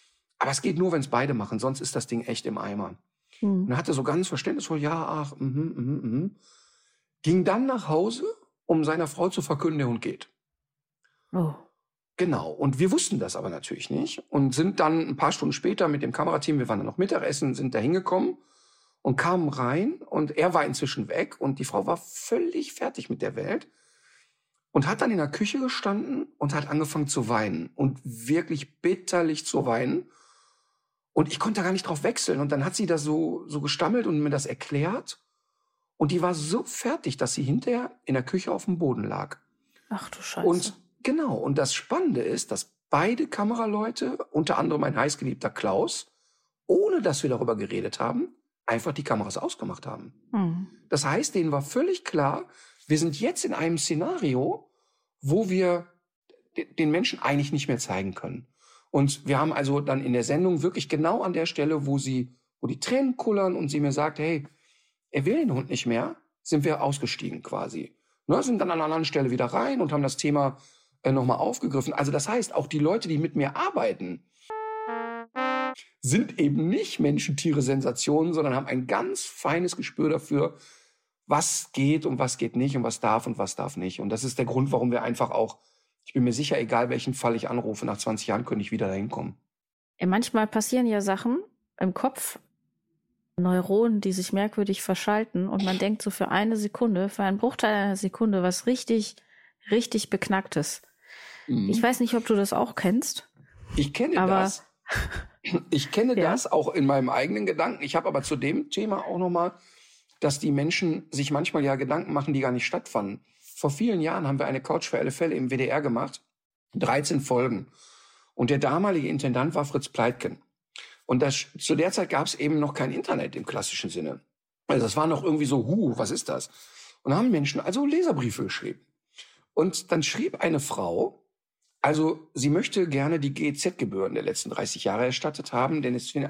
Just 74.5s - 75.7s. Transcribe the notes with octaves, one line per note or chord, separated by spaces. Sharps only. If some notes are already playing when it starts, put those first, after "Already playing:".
Already playing: A4
A#3
C4 D4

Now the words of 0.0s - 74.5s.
Aber es geht nur, wenn es beide machen, sonst ist das Ding echt im Eimer. Und Hm. er hatte so ganz verständnisvoll, ja, ach, mhm, mhm, mhm. Ging dann nach Hause, um seiner Frau zu verkünden, der Hund geht. Oh. Genau. Und wir wussten das aber natürlich nicht und sind dann ein paar Stunden später mit dem Kamerateam, wir waren dann noch Mittagessen, sind da hingekommen und kamen rein und er war inzwischen weg und die Frau war völlig fertig mit der Welt und hat dann in der Küche gestanden und hat angefangen zu weinen und wirklich bitterlich zu weinen. Und ich konnte da gar nicht drauf wechseln. Und dann hat sie da so, so gestammelt und mir das erklärt. Und die war so fertig, dass sie hinterher in der Küche auf dem Boden lag. Ach du Scheiße. Und genau, und das Spannende ist, dass beide Kameraleute, unter anderem mein heißgeliebter Klaus, ohne dass wir darüber geredet haben, einfach die Kameras ausgemacht haben. hm. Das heißt, denen war völlig klar, wir sind jetzt in einem Szenario, wo wir de- den Menschen eigentlich nicht mehr zeigen können. Und wir haben also dann in der Sendung wirklich genau an der Stelle, wo sie, wo die Tränen kullern und sie mir sagt, hey, er will den Hund nicht mehr, sind wir ausgestiegen quasi. Ne, sind dann an einer anderen Stelle wieder rein und haben das Thema äh, nochmal aufgegriffen. Also das heißt, auch die Leute, die mit mir arbeiten,